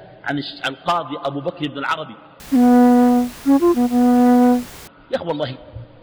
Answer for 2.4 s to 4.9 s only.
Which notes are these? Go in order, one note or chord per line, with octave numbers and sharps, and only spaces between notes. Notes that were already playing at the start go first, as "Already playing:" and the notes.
C#4
B3
C#4
F4
B3
B3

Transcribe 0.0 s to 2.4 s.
عن القاضي أبو بكر بن العربي.